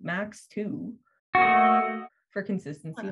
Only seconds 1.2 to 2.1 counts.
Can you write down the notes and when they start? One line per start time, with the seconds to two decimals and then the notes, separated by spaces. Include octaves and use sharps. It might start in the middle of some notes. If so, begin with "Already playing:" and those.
1.35 F#4
1.38 A#3
1.42 D#5
1.45 A3